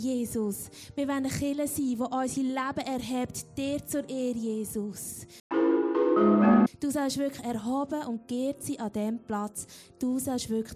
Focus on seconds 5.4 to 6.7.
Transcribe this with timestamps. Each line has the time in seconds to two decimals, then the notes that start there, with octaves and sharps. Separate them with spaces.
5.51 C#4 E4 F4 G#4 A#4 C5
5.95 D#4 F4 G#4 B4
6.16 G#3 D#4 C5 E5
6.40 G3 G#3 A#3 B3 D4 F#4